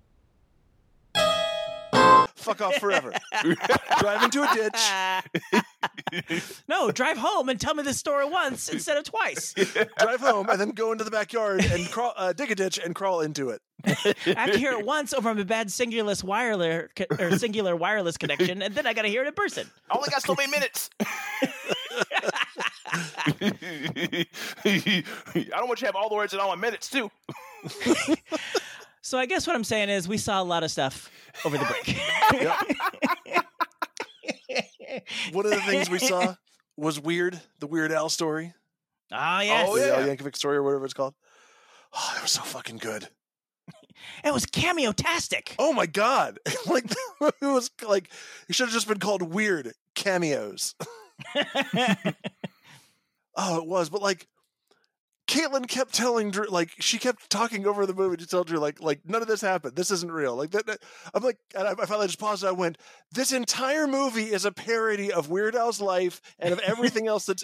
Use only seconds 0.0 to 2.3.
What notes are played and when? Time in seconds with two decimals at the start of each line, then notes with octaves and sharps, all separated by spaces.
1.15 D#5 E5 G#5
1.93 B1 C#4 A4 C5 A#5 C6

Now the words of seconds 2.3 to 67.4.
Fuck off forever." Drive into a ditch, no, drive home and tell me this story once instead of twice. drive home, and then go into the backyard and crawl, uh, dig a ditch and crawl into it. I have to hear it once over my bad singularless wireless or singular wireless connection, and then I got to hear it in person. I only got so many minutes. I don't want you to have all the words in all my minutes too. So I guess what I'm saying is we saw a lot of stuff over the break. One of the things we saw was weird, the Weird Al story, Ah, yes. Oh, the yeah. Al Yankovic story, or whatever it's called. Oh, that was so fucking good. It was cameo-tastic. Oh my god! like it was like it should have just been called Weird Cameos. Oh, it was, but like Caitlin kept telling Drew, like she kept talking over the movie to tell Drew, like, like none of this happened. This isn't real. Like that. that- I'm like, and I, I finally just paused. And I went, this entire movie is a parody of Weird Al's life and of everything else that's